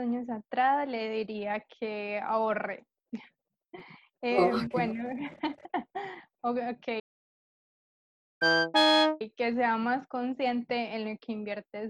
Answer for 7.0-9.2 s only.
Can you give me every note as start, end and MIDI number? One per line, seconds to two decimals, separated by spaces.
8.41 8.64 52
8.41 8.62 91
8.74 9.10 63
8.74 9.03 80